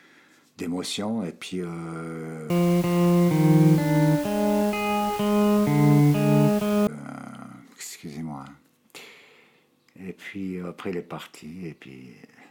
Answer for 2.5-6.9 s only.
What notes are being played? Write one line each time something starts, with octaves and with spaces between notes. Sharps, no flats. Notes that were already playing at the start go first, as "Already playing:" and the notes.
Already playing: F3
F3
D#3
D4
G#3
G#4
G#3
D3
G#3
G#3